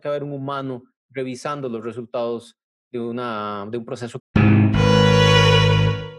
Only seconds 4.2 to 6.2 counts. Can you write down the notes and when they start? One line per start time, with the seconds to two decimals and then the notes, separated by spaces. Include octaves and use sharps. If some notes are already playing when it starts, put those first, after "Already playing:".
4.35 G#2 C3 E3
4.73 G#1 A#4 B4 C#5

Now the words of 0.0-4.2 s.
que haber un humano revisando los resultados de, una, de un proceso